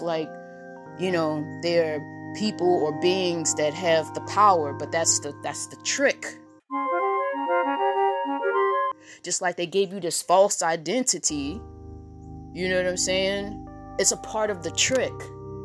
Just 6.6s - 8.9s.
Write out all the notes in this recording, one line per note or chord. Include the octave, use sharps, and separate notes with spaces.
C#4 C6
F4 C5
G4
C#5
C#4 A#5
F4 C5
C#4
G4 C#5
G4
C#5
C#4
G4 A#4 C#5
G4 C6
C#5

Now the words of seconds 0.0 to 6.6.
like, you know, there are people or beings that have the power, but that's the that's the trick.